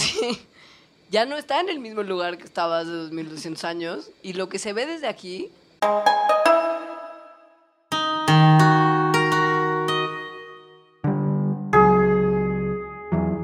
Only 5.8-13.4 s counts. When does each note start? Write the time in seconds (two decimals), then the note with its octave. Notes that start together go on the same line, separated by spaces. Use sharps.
5.82 G#3
6.06 G#5
6.29 D#5
6.45 E4
7.92 D#4
8.28 D#3
8.59 F#4
9.14 A#4
9.32 F#4
9.88 D#5
11.04 D3 G3
11.73 C#2 F#3 G#4
13.12 E2 E3 F#3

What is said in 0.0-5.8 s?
Sí, ya no está en el mismo lugar que estaba hace 2200 años y lo que se ve desde aquí